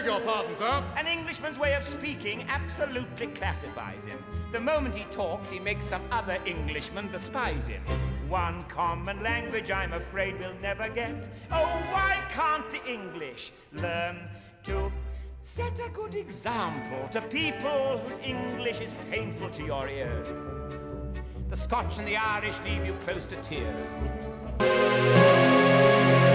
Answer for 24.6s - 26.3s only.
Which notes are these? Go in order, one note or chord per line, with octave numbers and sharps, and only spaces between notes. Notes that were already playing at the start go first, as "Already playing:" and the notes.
Already playing: B2 G#3 C5
C3 F3 G#3 C#5